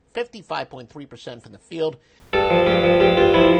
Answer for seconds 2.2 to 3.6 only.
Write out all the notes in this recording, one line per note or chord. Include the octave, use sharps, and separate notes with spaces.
G2 A4
F3
G2 G4
F3
G2 G4
G2 F4
F3 E4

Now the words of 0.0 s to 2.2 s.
55.3% from the field.